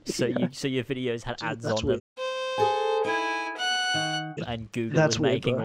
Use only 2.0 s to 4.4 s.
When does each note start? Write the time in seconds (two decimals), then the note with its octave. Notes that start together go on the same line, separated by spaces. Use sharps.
2.18 C5
2.58 G#4 A4 G#5
3.05 D#4 E4 G#5
3.57 F#5 F#6
3.94 D#3